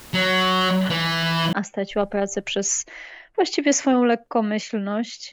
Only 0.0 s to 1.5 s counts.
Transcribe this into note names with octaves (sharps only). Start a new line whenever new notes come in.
F#3
E3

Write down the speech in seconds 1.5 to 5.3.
a straciła pracę przez właściwie swoją lekkomyślność.